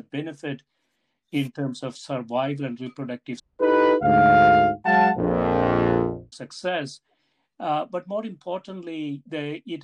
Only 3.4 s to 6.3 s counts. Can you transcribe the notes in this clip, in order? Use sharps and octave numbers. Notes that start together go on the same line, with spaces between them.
D#4 E4 G4 A4 B4
D2 G#2 F5
F#3 G#3 F5 F#5 A5
A#1 F2